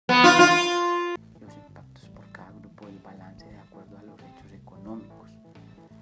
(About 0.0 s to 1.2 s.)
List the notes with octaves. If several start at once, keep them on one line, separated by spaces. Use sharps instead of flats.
B3
F4
F4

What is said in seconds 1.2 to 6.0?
los impactos por cada grupo del balance de acuerdo a los hechos económicos.